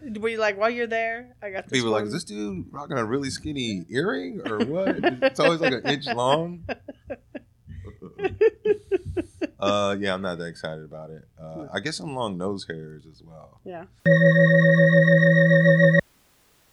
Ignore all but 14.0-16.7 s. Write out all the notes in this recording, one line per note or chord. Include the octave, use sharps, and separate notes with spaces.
E3 C#5 A#6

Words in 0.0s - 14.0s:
Were you like while you're there? I got this People like, is this dude rocking a really skinny earring or what? It's always like an inch long. uh, yeah, I'm not that excited about it. Uh, No. I guess I'm long nose hairs as well. Yeah.